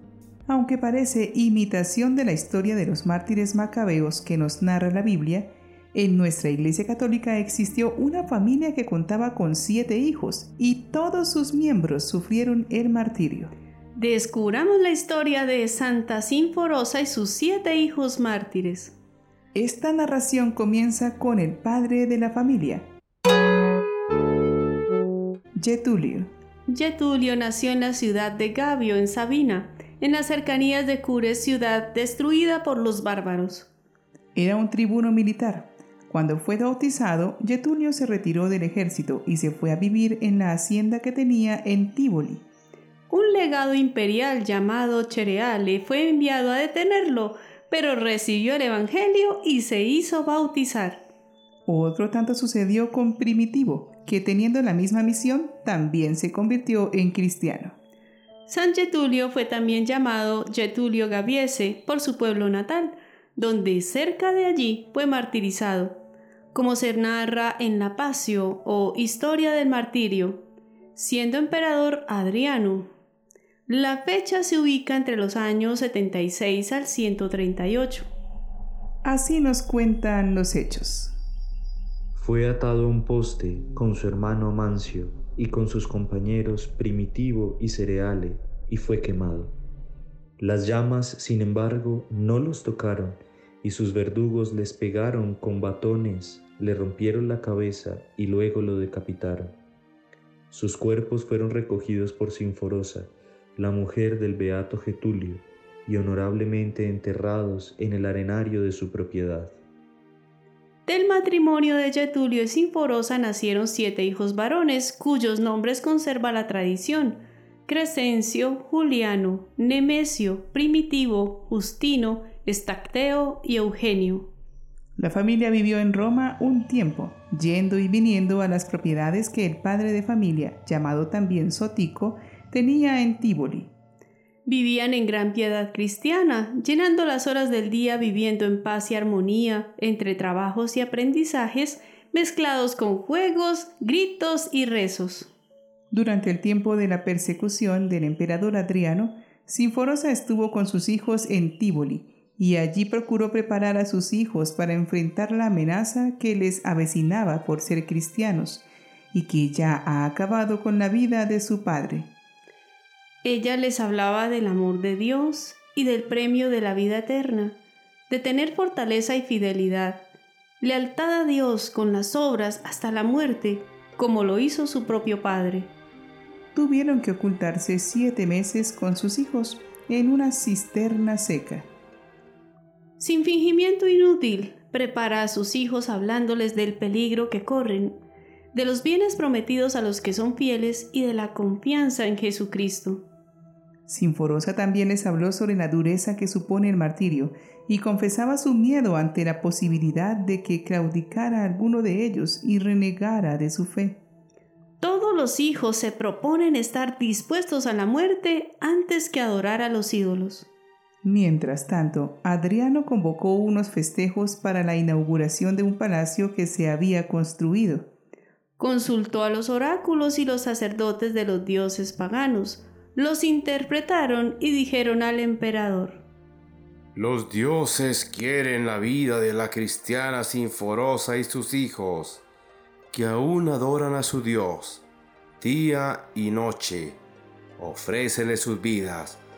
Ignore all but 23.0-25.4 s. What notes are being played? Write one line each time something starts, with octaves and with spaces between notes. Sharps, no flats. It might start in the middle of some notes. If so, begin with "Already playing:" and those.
F#3 G#4 B4
D2 A4
F#3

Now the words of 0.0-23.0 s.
Aunque parece imitación de la historia de los mártires macabeos que nos narra la Biblia, en nuestra Iglesia Católica existió una familia que contaba con siete hijos y todos sus miembros sufrieron el martirio. Descubramos la historia de Santa Sinforosa y sus siete hijos mártires. Esta narración comienza con el padre de la familia,